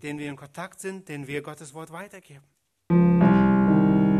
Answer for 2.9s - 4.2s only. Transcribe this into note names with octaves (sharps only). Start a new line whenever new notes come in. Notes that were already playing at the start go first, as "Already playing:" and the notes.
Already playing: C#2 F3
C2
D#3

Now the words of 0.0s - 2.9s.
denen wir in Kontakt sind, denen wir Gottes Wort weitergeben.